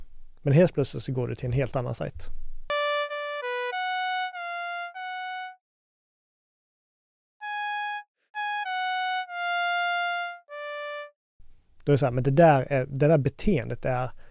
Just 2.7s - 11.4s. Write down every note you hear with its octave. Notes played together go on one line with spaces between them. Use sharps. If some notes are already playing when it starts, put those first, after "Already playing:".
Already playing: D5
D5
B4
F#5
F5
F#5
G#5
G#5
F#5
F5
D5